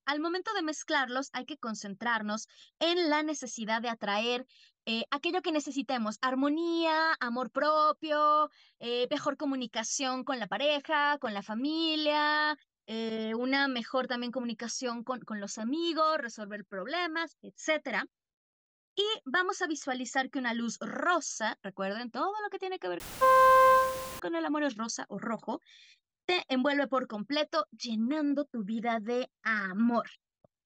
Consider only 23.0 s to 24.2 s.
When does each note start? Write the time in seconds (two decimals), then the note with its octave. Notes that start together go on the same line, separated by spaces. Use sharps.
23.22 C5